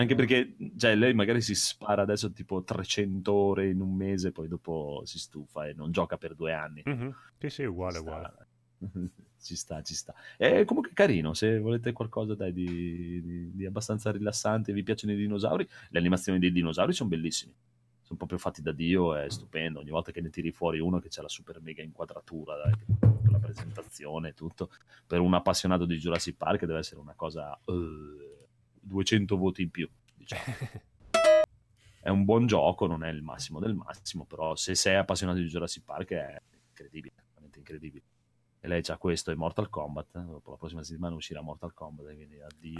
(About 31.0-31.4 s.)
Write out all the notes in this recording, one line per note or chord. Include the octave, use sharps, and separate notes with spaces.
E5
E4 D#5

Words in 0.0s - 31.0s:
Anche perché cioè, lei magari si spara adesso tipo 300 ore in un mese, poi dopo si stufa e non gioca per due anni. Mhm. Sì, sì, uguale, sta. uguale. ci sta, ci sta. È comunque carino, se volete qualcosa dai, di, di- di abbastanza rilassante, vi piacciono i dinosauri, le animazioni dei dinosauri sono bellissime. Sono proprio fatti da Dio, è stupendo. Ogni volta che ne tiri fuori uno che c'è la super mega inquadratura, la presentazione e tutto, per un appassionato di Jurassic Park deve essere una cosa... eh, 200 voti in più, diciamo.